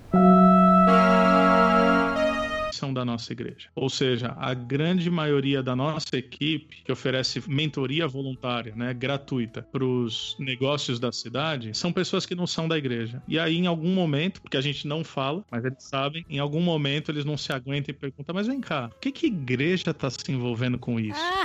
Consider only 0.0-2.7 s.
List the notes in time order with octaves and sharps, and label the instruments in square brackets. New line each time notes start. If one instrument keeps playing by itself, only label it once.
[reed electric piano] F#3 F5 [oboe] E5
[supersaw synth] A#3 C#4 F6
D#5